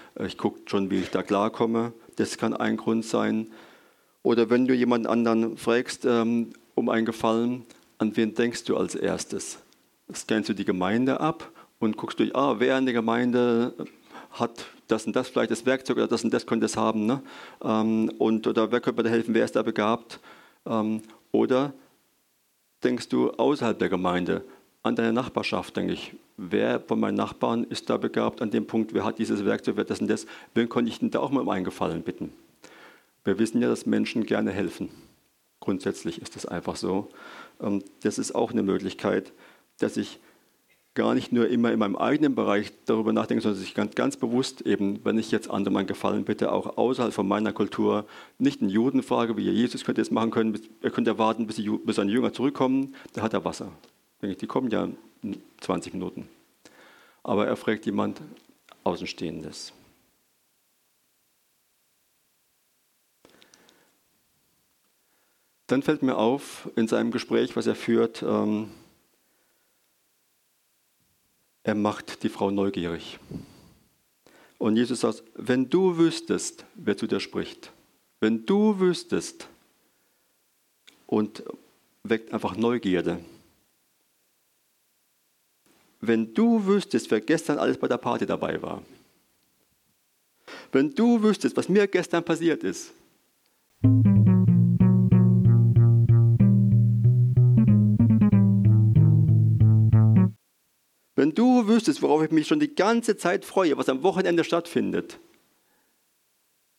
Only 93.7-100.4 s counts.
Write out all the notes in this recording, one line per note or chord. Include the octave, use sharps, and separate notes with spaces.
A2 C4
G3
A2
F#3
A#2 F3
A#2 F#3
A#2 F#3
A#2
A#2
A#2
A#2 G3
A#2
B2
B2
A3
A2 G#3
A2 A#3
A3
G#3
A2 G3
A2
A2 D#3
A2
A2
A2
F#3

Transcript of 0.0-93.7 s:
ich gucke schon, wie ich da klarkomme. Das kann ein Grund sein. Oder wenn du jemand anderen fragst ähm, um einen Gefallen, an wen denkst du als erstes? Scannst du die Gemeinde ab und guckst durch, ah, wer in der Gemeinde hat das und das vielleicht das Werkzeug oder das und das könnte es haben. Ne? Ähm, und oder wer könnte mir da helfen, wer ist da begabt? Ähm, oder denkst du außerhalb der Gemeinde, an deine Nachbarschaft, denke ich, wer von meinen Nachbarn ist da begabt an dem Punkt, wer hat dieses Werkzeug, wer das und das, wen konnte ich denn da auch mal um einen Gefallen bitten? Wir wissen ja, dass Menschen gerne helfen. Grundsätzlich ist das einfach so. Ähm, das ist auch eine Möglichkeit, dass ich gar nicht nur immer in meinem eigenen Bereich darüber nachdenke, sondern dass ich ganz, ganz bewusst eben, wenn ich jetzt anderen Gefallen bitte, auch außerhalb von meiner Kultur, nicht einen Juden frage, wie Jesus könnte es machen können, er könnte warten, bis, bis seine Jünger zurückkommen, da hat er Wasser. Die kommen ja in 20 Minuten. Aber er fragt jemand Außenstehendes. Dann fällt mir auf in seinem Gespräch, was er führt, ähm, er macht die Frau neugierig. Und Jesus sagt, wenn du wüsstest, wer zu dir spricht, wenn du wüsstest, und weckt einfach Neugierde. Wenn du wüsstest, wer gestern alles bei der Party dabei war, wenn du wüsstest, was mir gestern passiert ist,